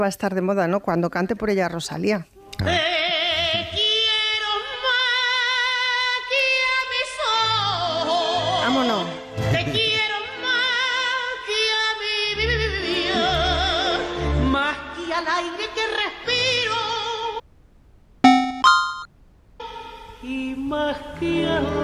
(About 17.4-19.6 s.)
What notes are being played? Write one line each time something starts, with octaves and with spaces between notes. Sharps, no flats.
C4 F#5
C6 D#6 F6